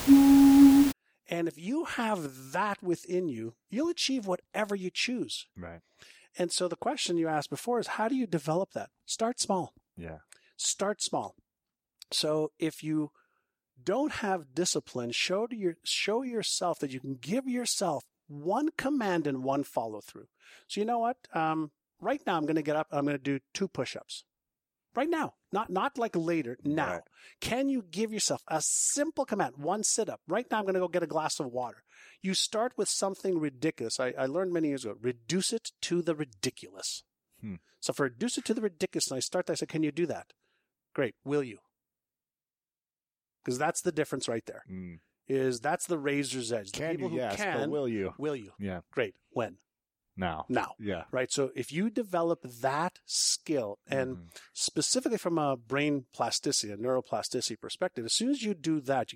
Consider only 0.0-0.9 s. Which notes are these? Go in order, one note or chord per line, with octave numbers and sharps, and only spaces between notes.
C#4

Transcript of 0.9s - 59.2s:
And if you have that within you, you'll achieve whatever you choose. Right. And so the question you asked before is how do you develop that? Start small. Yeah. Start small. So if you don't have discipline, show to your show yourself that you can give yourself one command and one follow through. So you know what? Um, right now I'm going to get up. I'm going to do two push-ups. Right now, not not like later. Now, Right. can you give yourself a simple command, one sit-up? Right now, I'm going to go get a glass of water. You start with something ridiculous. I, I learned many years ago. Reduce it to the ridiculous. Hmm. So I reduce it to the ridiculous, and I start, I said, "Can you do that?" Great. Will you? Because that's the difference right there. Mm. Is that's the razor's edge. The Can people you? who Yes. can, will you? will you? Yeah. Great. When? Now. Now. Yeah. Right. So if you develop that skill and Mhm. specifically from a brain plasticity, a neuroplasticity perspective, as soon as you do that, you